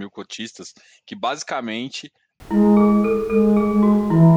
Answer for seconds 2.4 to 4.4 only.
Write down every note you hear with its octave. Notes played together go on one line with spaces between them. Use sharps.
G#3 E4
G#4
A4
G#3 A4
G#4
G#3
F#4
E3 E4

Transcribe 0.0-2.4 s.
mil cotistas, que basicamente